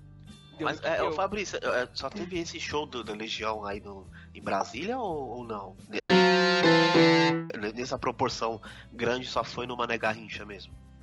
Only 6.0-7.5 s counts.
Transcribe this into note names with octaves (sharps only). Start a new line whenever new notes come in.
F3 F#3
E3 C5 A5
D3 E3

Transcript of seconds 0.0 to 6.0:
Mas, é, o Fabrício, é, só teve esse show do, da Legião aí no, em Brasília ou, ou não?